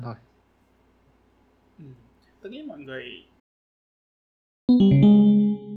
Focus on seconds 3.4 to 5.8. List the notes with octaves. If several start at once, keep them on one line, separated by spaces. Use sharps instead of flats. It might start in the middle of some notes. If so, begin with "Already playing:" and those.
B3
G3
C#3
G#3